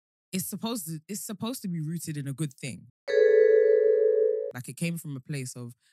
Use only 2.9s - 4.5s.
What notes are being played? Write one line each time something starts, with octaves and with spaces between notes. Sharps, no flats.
G#4 A4 B4 C#5